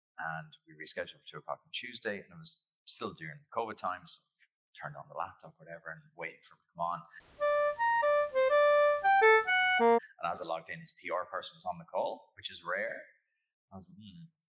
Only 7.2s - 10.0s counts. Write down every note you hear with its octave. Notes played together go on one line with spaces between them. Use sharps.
D5
A#5
D5
C5
D5
G5
A4
F#5
A#3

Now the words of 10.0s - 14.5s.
And as I logged in, his PR person was on the call, which is rare. I was like, hmm,